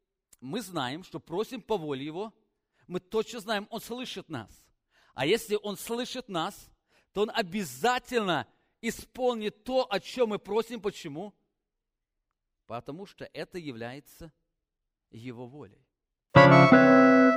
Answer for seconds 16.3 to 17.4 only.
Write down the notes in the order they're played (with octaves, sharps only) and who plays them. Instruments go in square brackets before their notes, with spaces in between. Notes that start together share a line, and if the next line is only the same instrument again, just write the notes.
[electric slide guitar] C#3 F3 D4 [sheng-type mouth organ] C#5 B5
[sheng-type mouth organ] E5 C#6
[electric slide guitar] C4 B4 C#5 [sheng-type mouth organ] E5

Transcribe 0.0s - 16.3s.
мы знаем, что просим по воле Его, мы точно знаем, Он слышит нас. А если Он слышит нас, то Он обязательно исполнит то, о чем мы просим. Почему? Потому что это является Его волей.